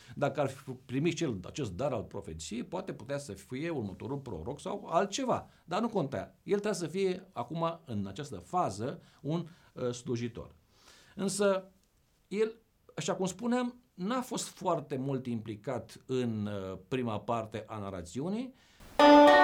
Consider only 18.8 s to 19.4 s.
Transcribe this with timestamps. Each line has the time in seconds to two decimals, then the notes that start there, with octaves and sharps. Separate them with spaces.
18.99 D4
19.27 F#4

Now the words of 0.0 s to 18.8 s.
dacă ar fi primit cel, acest dar al profeției, poate putea să fie următorul proroc sau altceva, dar nu conta. El trebuie să fie acum în această fază un uh, slujitor. Însă el, așa cum spuneam, n-a fost foarte mult implicat în uh, prima parte a narațiunii,